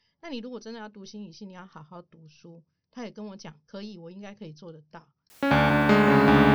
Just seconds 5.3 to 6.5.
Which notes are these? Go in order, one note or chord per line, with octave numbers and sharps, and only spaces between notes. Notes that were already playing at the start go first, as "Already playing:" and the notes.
C#4
D2 D4
D2
G#3
C#3
D2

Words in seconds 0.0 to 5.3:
那你如果真的要读心理系，你要好好读书。他也跟我讲，可以，我应该可以做得到。